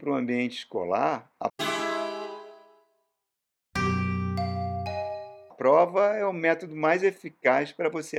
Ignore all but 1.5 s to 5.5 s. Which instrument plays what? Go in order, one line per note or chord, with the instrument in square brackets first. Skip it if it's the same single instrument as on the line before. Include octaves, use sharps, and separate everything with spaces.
[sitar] G#3 E4 G4
[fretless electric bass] F#2 B2 [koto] G4
[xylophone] F5
D#5 G#5